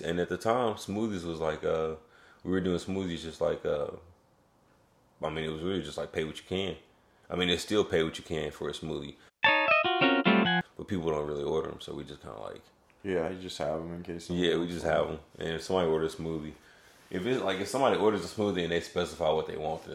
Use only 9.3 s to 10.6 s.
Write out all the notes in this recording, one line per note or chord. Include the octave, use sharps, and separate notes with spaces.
D#4 C#5 A5
D#5 E5
F4 F#4
C4 C#4 F4 F#4 A#4
F#3 G3 A3 C4 F4
F3 F#5 G#5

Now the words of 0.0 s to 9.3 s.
And at the time, smoothies was like uh, we were doing smoothies just like uh, I mean, it was really just like pay what you can. I mean, it's still pay what you can for a smoothie,